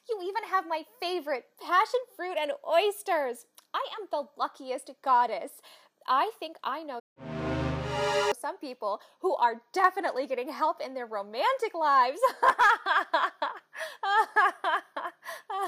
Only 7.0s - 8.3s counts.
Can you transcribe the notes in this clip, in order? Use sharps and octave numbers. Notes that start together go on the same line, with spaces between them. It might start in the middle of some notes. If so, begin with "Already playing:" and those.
D#2 C3
G#4 D5 A#5 B5 F6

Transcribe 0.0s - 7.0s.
you even have my favorite passion fruit and oysters. I am the luckiest goddess. I think I know